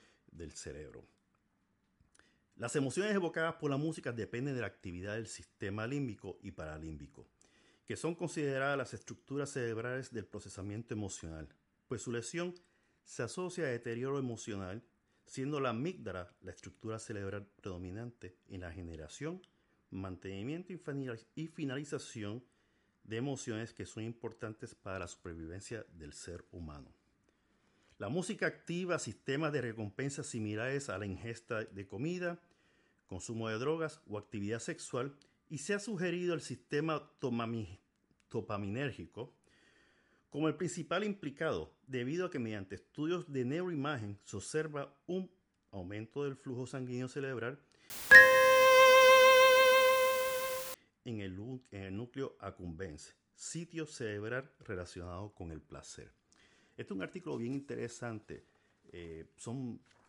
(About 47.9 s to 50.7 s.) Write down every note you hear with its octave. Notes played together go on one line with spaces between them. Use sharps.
C5 G#6 A#6